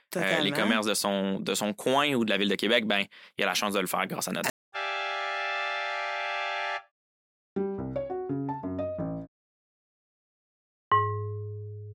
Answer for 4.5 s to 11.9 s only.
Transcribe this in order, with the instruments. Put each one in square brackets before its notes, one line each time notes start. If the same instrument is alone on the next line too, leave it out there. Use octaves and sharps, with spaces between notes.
[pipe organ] G4 D5 E5 F5 G#5 A5
[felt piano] G3
C2
C#5
F#4
C#3
A5
F#2
D#5
A1
[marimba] G#2